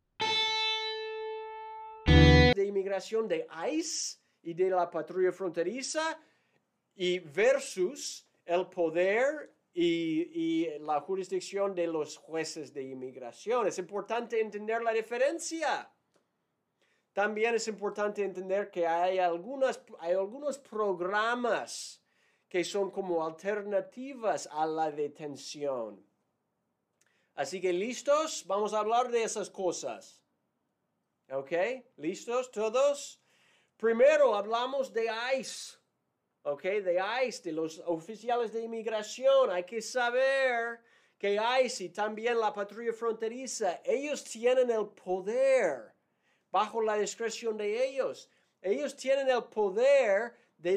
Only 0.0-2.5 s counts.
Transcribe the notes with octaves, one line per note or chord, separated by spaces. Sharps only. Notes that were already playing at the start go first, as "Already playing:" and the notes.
A4
D#2 D3 E3 B3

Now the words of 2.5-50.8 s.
de inmigración de ICE y de la patrulla fronteriza y versus el poder y, y, la jurisdicción de los jueces de inmigración. Es importante entender la diferencia. También es importante entender que hay, algunas, hay algunos programas que son como alternativas a la detención. Así que listos, vamos a hablar de esas cosas. ¿Ok? ¿Listos todos? Primero hablamos de ICE. ¿Ok? De ICE, de los oficiales de inmigración. Hay que saber que ICE y también la patrulla fronteriza, ellos tienen el poder bajo la discreción de ellos. Ellos tienen el poder de